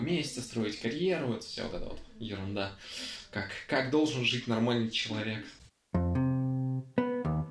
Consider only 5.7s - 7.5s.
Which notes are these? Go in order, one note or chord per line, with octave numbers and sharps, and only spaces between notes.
F2
C3
B3
D#2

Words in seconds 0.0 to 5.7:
месте, строить карьеру, это вся вот эта вот ерунда. Как, как должен жить нормальный человек.